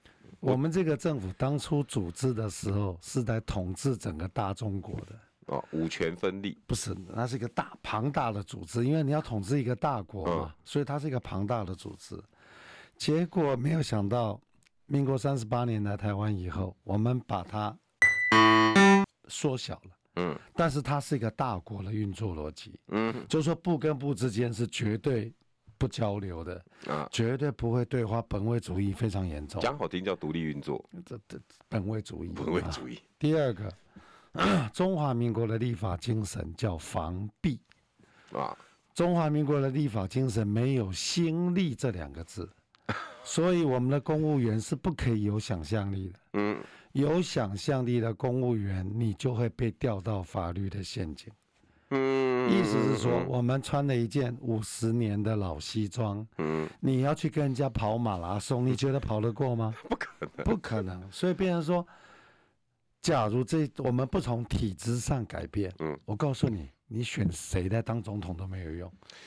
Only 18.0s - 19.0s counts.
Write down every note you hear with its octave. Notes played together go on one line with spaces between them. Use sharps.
B6
A2
G3